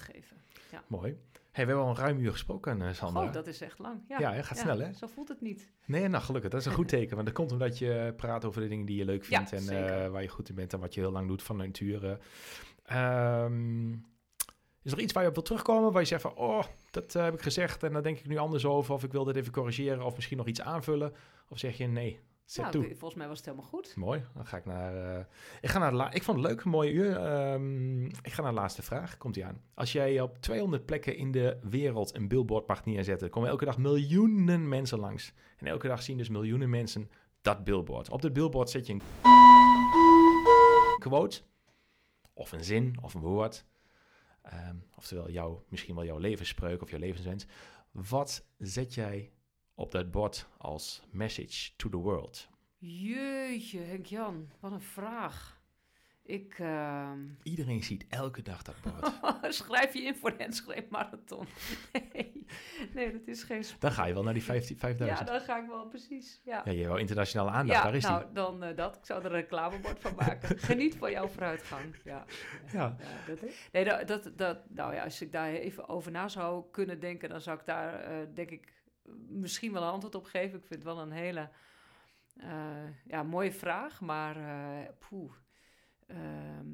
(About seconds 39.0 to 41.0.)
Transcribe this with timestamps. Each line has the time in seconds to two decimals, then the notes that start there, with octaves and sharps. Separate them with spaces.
39.24 B3 B5
39.94 E4 B5
40.46 A#4 B5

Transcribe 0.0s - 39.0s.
geven. Mooi. Hey, we hebben al een ruim uur gesproken, eh, Sandra. Oh, dat is echt lang. Ja, Ja, hè, gaat snel, hè? Zo voelt het niet. Nee, nou gelukkig. Dat is een goed teken. Want dat komt omdat je praat over de dingen die je leuk Ja, vindt. en waar je goed in bent en wat je heel lang doet van nature. Ehm, is er iets waar je op wil terugkomen? Waar je zegt van, oh, dat heb ik gezegd en daar denk ik nu anders over. Of ik wil dit even corrigeren of misschien nog iets aanvullen. Of zeg je, nee, zet Nou, volgens mij was het helemaal goed. Mooi, dan ga ik naar. eh, ik, ga naar la- ik vond het leuk, een mooie uur. Ehm, ik ga naar de laatste vraag. Komt ie aan. Als jij op 200 plekken in de wereld een billboard mag neerzetten, komen elke dag miljoenen mensen langs. En elke dag zien dus miljoenen mensen dat billboard. Op dat billboard zet je een